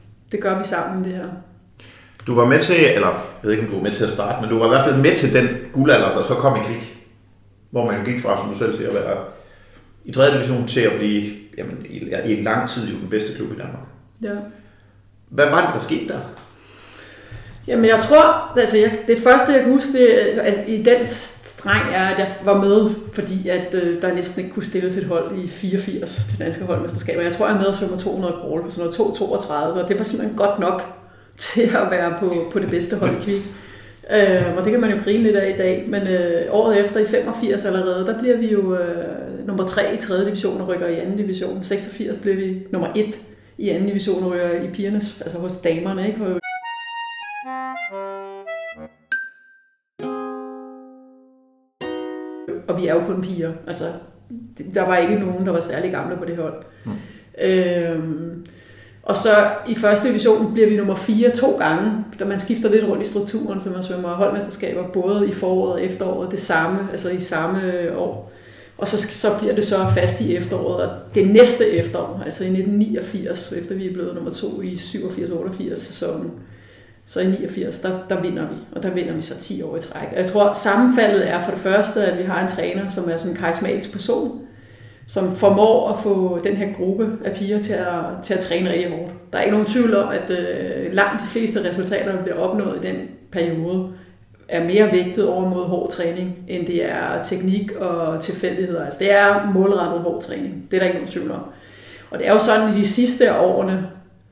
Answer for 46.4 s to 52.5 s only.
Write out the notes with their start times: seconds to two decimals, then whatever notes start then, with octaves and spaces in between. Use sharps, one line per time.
46.43 F#5
46.63 A#5
47.22 G#5
47.44 C4
47.75 F5
47.90 G3
48.47 E5
48.73 D#2
49.12 G6
49.99 C4 G#4
51.81 D#4 F#4 B4 A#5 C6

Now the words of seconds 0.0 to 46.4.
det gør vi sammen, det her. Du var med til, eller jeg ved ikke, om du var med til at starte, men du var i hvert fald med til den guldalder, der så kom i klik. Hvor man gik fra, som du selv siger, at være i 3. division til at blive jamen, i, i lang tid jo den bedste klub i Danmark. Ja. Hvad var det, der skete der? Jamen jeg tror, altså jeg, det første jeg kan huske det, at i den streng er, at jeg var med, fordi at øh, der næsten ikke kunne stilles et hold i 84 til danske holdmesterskaber. Jeg tror, jeg er med og svømmer 200 crawl på sådan noget 2.32, og det var simpelthen godt nok til at være på, på det bedste hold i kvik. Øh, og det kan man jo grine lidt af i dag, men øh, året efter i 85 allerede, der bliver vi jo øh, nummer 3 i 3. division og rykker i 2. division. 86 bliver vi nummer 1 i 2. division og rykker i pigernes, altså hos damerne, ikke?